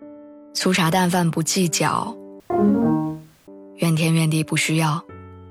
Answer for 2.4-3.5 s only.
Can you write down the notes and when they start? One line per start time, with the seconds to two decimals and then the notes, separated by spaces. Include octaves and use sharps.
2.50 F4
2.58 G#3
2.66 C#4
2.74 A#3
2.82 D#3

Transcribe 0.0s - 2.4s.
：“粗茶淡饭不计较，